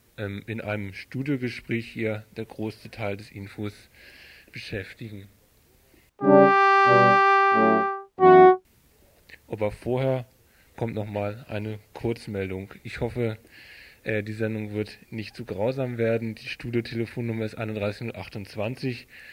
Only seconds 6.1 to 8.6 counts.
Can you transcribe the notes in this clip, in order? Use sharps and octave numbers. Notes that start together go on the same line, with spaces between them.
C#3 G3 D4 G4
B2 G3 D4
A2 F#3 A3 C#4 E4
F#2 E3 B3 E4 F#4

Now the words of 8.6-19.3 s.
Aber vorher kommt nochmal eine Kurzmeldung. Ich hoffe, äh, die Sendung wird nicht zu grausam werden. Die Studiotelefonnummer ist 31028.